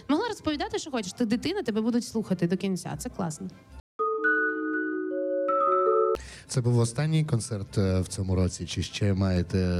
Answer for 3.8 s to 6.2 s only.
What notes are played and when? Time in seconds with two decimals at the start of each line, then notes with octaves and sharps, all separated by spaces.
3.99 A4 D#6
4.18 D#4
4.24 F#6
4.36 F#4
4.49 F#6
4.55 D#4
4.73 F#4 F#6
4.92 F#4
5.11 C#5
5.30 C#5
5.48 C#5 E6
5.60 D#6
5.67 F#4 E6
5.86 A4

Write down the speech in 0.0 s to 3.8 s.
Могла розповідати, що хочеш. Ти дитина, тебе будуть слухати до кінця. Це класно.